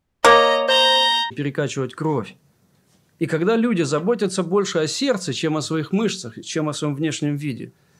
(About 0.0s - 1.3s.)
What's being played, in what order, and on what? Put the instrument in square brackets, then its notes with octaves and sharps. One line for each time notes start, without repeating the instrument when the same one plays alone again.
[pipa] A#3 [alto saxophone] C#5 [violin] D#5 A#5
[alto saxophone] C5 [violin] A#5 G6